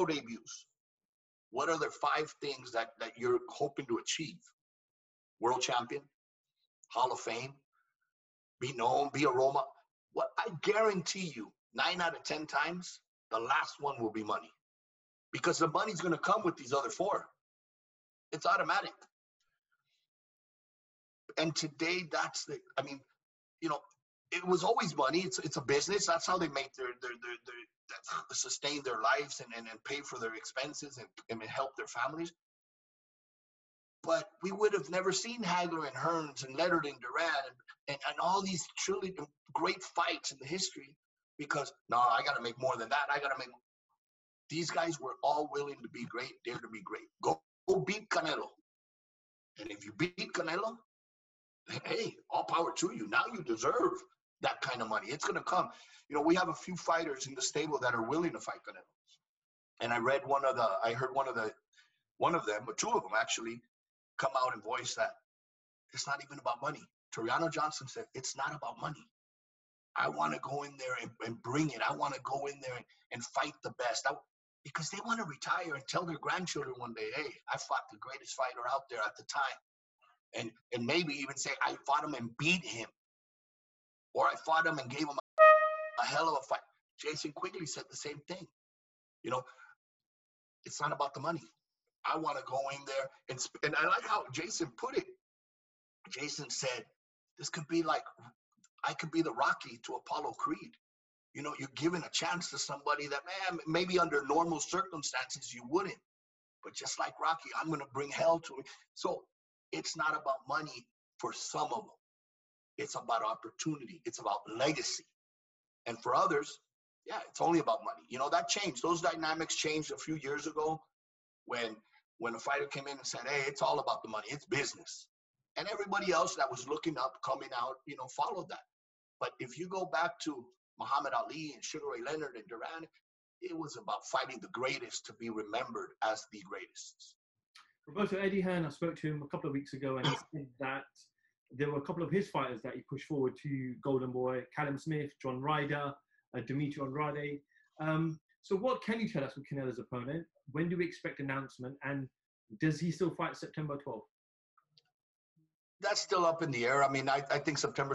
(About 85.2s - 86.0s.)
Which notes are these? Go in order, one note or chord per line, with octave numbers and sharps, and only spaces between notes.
D#5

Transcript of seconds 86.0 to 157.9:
a hell of a fight. Jason Quigley said the same thing. You know, it's not about the money. I want to go in there and and I like how Jason put it. Jason said, "This could be like I could be the Rocky to Apollo Creed. You know, you're giving a chance to somebody that man maybe under normal circumstances you wouldn't, but just like Rocky, I'm going to bring hell to it. So it's not about money for some of them. It's about opportunity. It's about legacy. And for others, yeah, it's only about money. You know, that changed. Those dynamics changed a few years ago when when a fighter came in and said, "Hey, it's all about the money. It's business," and everybody else that was looking up, coming out, you know, followed that. But if you go back to Muhammad Ali and Sugar Ray Leonard and Duran, it was about fighting the greatest to be remembered as the greatest. Roberto Eddie Hearn, I spoke to him a couple of weeks ago, and he said that there were a couple of his fighters that he pushed forward to Golden Boy, Callum Smith, John Ryder, uh, Demetrius Andrade. Um, so what can you tell us with Canelo's opponent? When do we expect announcement? And does he still fight September 12th? That's still up in the air. I mean, I, I think September